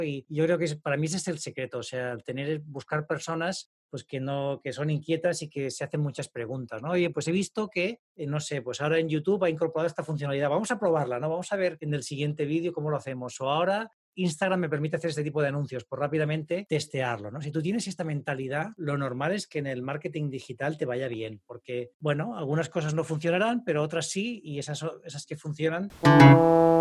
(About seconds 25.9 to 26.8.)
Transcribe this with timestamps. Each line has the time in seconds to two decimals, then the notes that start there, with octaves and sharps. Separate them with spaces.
26.05 D3 E3
26.20 C#3